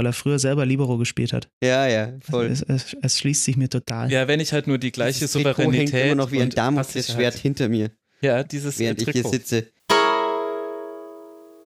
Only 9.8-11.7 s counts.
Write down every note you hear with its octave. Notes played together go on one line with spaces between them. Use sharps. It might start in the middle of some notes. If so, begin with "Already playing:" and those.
E4 G#4 A#4 C#5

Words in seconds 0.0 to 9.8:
weil er früher selber Libero gespielt hat. Ja, ja, voll. Es, es, es schließt sich mir total. ja, wenn ich halt nur die gleiche Trikot Souveränität hängt immer noch wie ein Damoklesschwert Passsicherheit- hinter mir, Ja, dieses während ich hier Trikot sitze.